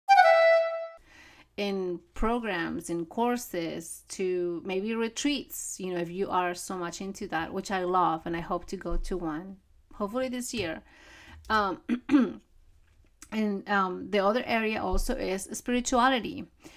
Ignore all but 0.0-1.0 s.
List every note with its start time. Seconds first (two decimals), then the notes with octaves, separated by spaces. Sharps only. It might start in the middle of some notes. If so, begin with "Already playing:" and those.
0.09 G5
0.16 F#5
0.23 E5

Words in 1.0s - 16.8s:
in programs in courses to maybe retreats? You know if you are so much into that which i love and i hope to go to one hopefully this year. Um, and um, the other area also is spirituality